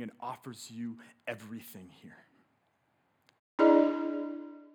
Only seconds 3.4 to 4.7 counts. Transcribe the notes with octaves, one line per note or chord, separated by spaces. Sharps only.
D4 E4 G#4 D5 D#5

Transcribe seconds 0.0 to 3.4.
and offers you everything here.